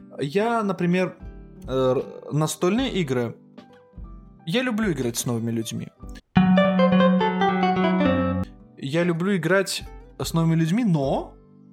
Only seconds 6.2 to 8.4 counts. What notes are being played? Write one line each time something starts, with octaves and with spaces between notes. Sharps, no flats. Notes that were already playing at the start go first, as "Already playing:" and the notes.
F#3
D5
F#3
C5
F#3
C5
F#3 A4
G4
F#3
F#4
F#3
E4
D4
F#2 C4